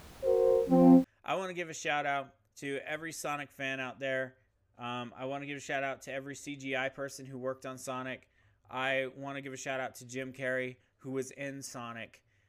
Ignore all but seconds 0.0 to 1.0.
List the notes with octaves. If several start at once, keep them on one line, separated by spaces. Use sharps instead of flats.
F#4 A#4 C5
F3 C4